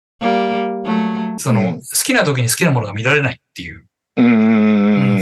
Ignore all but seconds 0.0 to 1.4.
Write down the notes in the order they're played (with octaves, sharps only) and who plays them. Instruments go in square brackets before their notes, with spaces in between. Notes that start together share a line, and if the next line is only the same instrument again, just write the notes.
[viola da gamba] G3 A#3
F#3 A3